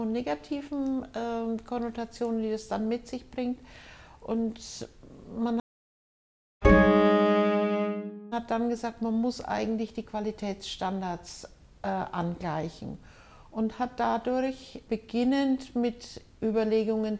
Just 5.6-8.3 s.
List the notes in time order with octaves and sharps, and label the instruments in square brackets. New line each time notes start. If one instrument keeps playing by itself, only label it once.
[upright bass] G3 D#4 [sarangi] G#3 [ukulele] G#4 C#5